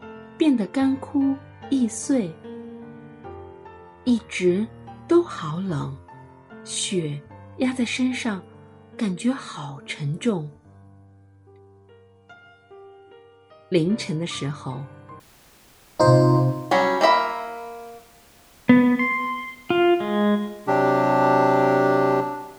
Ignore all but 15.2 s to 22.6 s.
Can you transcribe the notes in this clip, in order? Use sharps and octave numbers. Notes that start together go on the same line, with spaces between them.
C3 D#4 F4 C5
F#3 G3 C#4
A#3 A#4 E5 B5
B3
C6
F4
G#3
C3 F#3 D4 G4